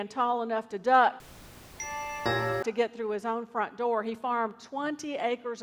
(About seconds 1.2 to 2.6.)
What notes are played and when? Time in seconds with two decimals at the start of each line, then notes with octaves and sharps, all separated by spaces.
1.80 D5 A5 C7
2.26 A#2 G4 C#5 E6 G#6 A#6